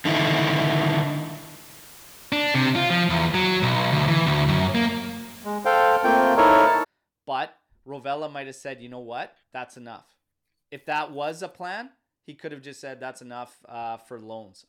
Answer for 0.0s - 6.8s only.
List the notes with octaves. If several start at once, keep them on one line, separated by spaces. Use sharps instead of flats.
D3 D#3 E4
D4
C3
F4
F3
E2
F#3
B1
D2
E3
D2
F#2
A#3
G#3
A4 C5 F5 G5
A3 A#3 C4 F4 G5
D#4 E4 A4 A#4 C#5
A5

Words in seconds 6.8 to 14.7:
But Rovella might have said, you know what, that's enough. If that was a plan, he could have just said, that's enough uh, for loans.